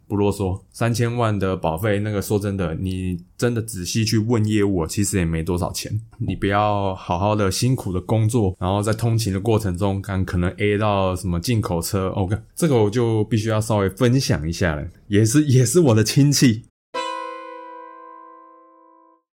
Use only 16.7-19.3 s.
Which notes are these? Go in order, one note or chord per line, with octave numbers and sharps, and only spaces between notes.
E4 B4 C5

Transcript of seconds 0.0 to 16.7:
不啰嗦，三千万的保费，那个说真的，你真的仔细去问业务，其实也没多少钱。你不要好好的辛苦的工作，然后在通勤的过程中，看可能 A 到什么进口车，OK，这个我就必须要稍微分享一下了，也是也是我的亲戚。